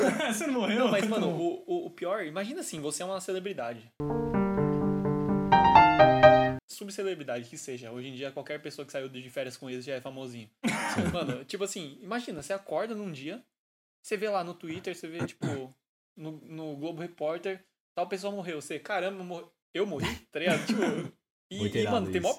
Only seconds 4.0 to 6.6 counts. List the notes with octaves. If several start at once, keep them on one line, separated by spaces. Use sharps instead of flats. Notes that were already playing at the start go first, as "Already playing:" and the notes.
Already playing: D3
A#3
G3
D3
G3
D3
G3
F2 G5 A#5
A#5
D#3 F5 A5
C3 D#5 G5
C3 D#5 G5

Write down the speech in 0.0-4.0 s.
Você não morreu? Não, mas, mano, bom. o, o, o pior, imagina assim, você é uma celebridade.